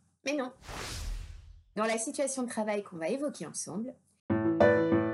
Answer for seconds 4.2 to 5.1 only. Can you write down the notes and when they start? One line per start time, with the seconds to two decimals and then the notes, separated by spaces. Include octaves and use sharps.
4.30 A2
4.45 E3
4.60 A2 B4 D5
4.76 E3
4.92 A2